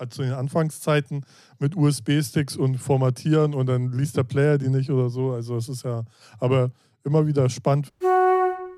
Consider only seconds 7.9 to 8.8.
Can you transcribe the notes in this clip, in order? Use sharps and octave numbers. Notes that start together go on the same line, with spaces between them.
F#4